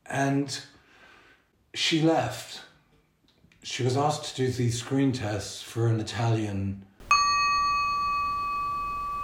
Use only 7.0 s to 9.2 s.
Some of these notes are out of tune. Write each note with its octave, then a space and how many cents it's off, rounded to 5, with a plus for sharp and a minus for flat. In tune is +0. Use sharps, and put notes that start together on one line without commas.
D6 -30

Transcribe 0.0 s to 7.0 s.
And she left. She was asked to do these screen tests for an Italian